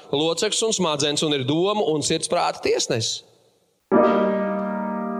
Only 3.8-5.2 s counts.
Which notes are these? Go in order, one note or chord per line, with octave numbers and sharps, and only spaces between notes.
G3 A#3 D#4